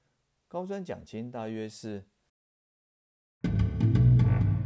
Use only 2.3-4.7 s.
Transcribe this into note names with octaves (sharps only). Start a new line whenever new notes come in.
G#1 D2
D2
A2 C4
B1
G1
D#3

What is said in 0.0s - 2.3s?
高专奖金大约是